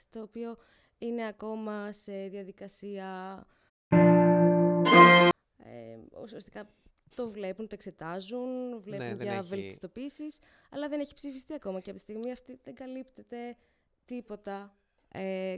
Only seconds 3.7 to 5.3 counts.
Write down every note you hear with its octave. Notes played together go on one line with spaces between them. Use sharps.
F3 D4
F3 C6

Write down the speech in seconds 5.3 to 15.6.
ε, ουσιαστικά το βλέπουν, το εξετάζουν, βλέπουν ναι, για έχει... βελτιστοποίησεις, αλλά δεν έχει ψηφιστεί ακόμα και από τη στιγμή αυτή δεν καλύπτεται τίποτα ε,